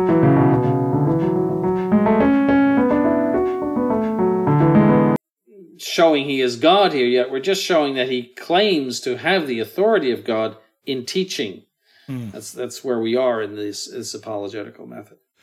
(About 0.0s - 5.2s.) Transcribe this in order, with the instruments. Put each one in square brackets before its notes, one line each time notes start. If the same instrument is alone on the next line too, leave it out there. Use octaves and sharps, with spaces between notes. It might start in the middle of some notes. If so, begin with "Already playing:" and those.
Already playing: [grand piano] F#3
E3
C#3
B2
B2
C#3
D3
E3
F#3
F#3
E3
F#3
G#3
A3
C#4
C#4
B3
D4
E4
F#4
D4
B3
A3
F#3
D3
E3
G#3
B3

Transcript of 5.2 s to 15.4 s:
showing he is God here yet. We're just showing that he claims to have the authority of God in teaching. Hmm. That's that's where we are in this this apologetical method.